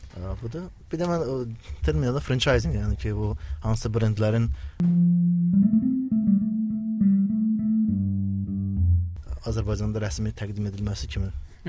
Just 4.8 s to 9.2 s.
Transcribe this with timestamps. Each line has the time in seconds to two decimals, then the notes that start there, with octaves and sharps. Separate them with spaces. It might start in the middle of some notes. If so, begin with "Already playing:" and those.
Already playing: F3
5.53 G3
5.62 A3
5.73 A3
5.82 C4
6.11 A3
6.27 G3
6.41 A3
6.70 A3
7.01 G3
7.30 A3
7.59 A3
7.88 G2
8.47 G2
8.76 F2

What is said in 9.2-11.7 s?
Azərbaycanda rəsmi təqdim edilməsi kimi